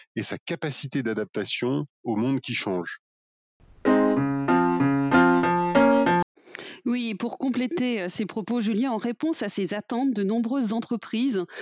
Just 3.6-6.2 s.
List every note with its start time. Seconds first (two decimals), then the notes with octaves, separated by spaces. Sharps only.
3.85 G#3 C4 D#4
4.17 C#3
4.48 F3 C4 F4
4.80 C#3
5.11 F3 C4 F4
5.43 F3
5.75 A#3 C#4
6.06 F3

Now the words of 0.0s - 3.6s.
et sa capacité d'adaptation au monde qui change.